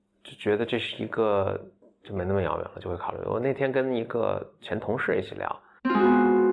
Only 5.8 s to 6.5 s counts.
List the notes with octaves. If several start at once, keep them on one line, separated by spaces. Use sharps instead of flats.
G#3 B3 C4 F4 F#4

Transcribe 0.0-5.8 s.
就觉得这是一个就没那么遥远了，就会考虑。我那天跟一个前同事一起聊，